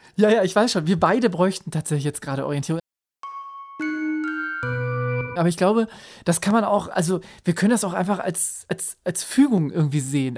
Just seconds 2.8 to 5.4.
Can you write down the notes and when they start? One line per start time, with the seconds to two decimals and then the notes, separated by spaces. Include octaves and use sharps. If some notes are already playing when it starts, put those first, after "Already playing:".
3.23 C#6
3.80 D#4 F#6 C#7
4.24 F6 G6
4.63 B2 B4 D6 F#6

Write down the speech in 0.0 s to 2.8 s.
ja, ja, ich weiß schon. Wir beide bräuchten tatsächlich jetzt gerade Orientierung.